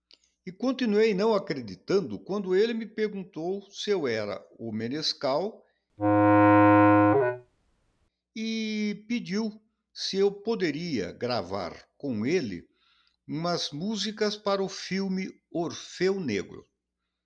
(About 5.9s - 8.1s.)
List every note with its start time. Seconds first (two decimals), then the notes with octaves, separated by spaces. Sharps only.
6.00 G#2
7.14 C#3
7.21 B2